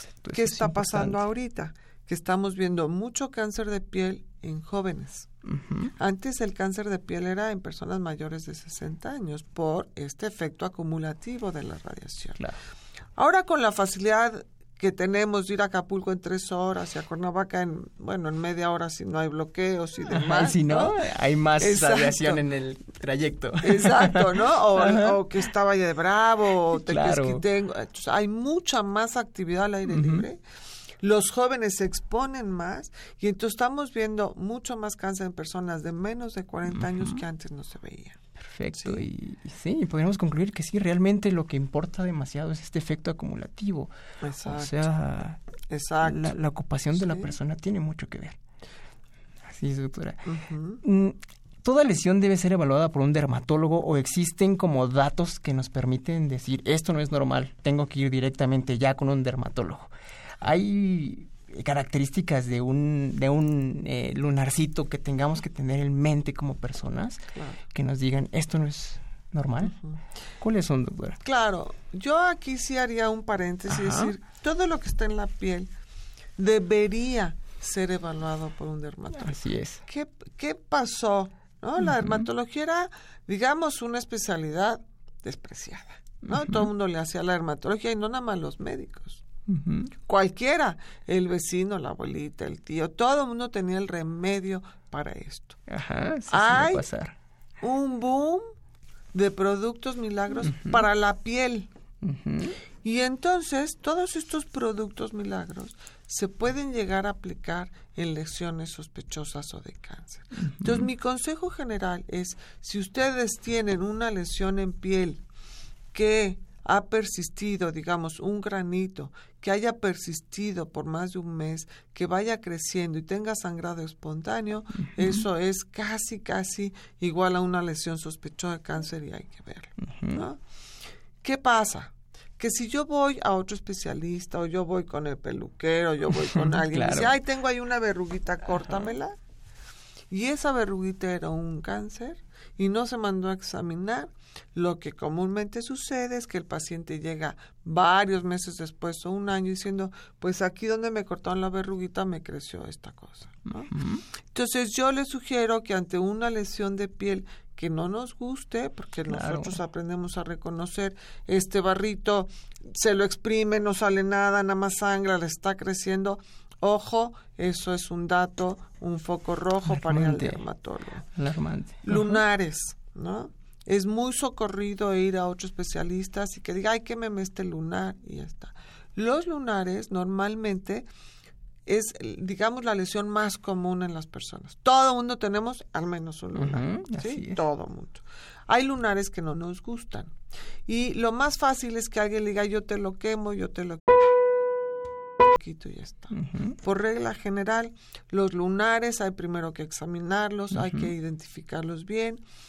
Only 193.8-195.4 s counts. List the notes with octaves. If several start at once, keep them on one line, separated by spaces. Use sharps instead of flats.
B4 B5
B4 B5